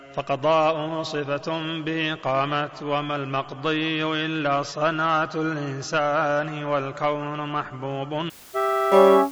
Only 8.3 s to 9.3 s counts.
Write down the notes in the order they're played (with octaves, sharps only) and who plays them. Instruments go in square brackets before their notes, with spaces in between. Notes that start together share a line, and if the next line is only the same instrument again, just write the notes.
[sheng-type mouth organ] G4 E5
[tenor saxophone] G3 [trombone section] C#4